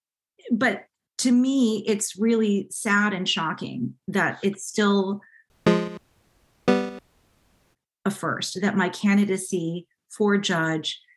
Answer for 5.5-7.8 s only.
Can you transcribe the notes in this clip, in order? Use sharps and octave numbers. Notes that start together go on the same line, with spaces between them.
F3 G#3
G3 B3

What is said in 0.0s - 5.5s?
but to me it's really sad and shocking that it's still